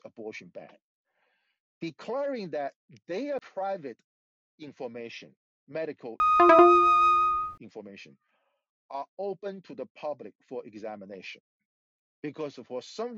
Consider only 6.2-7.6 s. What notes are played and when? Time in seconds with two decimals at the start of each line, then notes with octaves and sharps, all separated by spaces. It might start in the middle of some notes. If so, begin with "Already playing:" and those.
Already playing: D#6
6.40 F4
6.49 E4
6.59 F4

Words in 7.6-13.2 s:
information, are open to the public for examination. Because for some